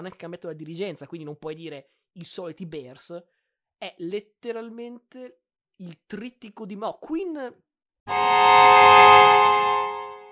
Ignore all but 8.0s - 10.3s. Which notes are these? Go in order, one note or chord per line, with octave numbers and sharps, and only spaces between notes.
G#4 C5 F#5 A5 A#5 C6